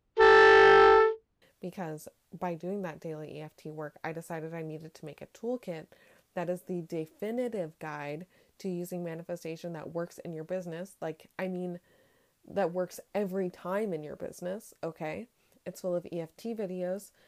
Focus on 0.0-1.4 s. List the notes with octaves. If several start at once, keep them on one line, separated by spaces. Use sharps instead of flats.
G4 A4